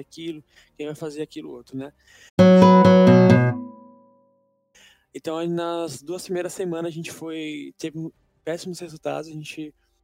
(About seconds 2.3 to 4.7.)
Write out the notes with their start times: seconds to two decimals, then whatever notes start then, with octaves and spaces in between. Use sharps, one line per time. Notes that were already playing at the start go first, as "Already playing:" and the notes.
2.39 F#3
2.62 B4
2.85 F#3
3.07 B2
3.30 B2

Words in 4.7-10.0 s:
Então nas duas primeiras semanas a gente foi, teve péssimos resultados, a gente